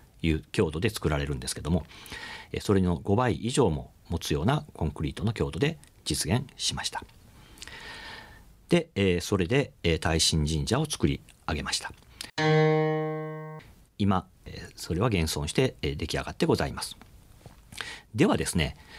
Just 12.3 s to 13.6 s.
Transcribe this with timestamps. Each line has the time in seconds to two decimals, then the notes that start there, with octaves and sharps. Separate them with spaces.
12.38 D#3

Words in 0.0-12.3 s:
いう強度で作られるんですけども、えそれの5倍以上も持つようなコンクリートの強度で実現しました。で、えそれで、え耐震神社を作り上げました。